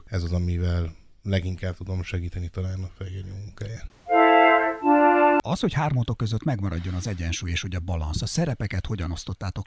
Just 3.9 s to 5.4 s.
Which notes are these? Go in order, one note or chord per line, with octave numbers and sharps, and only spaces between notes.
E4 A4 C5 F5
D4 F4 A5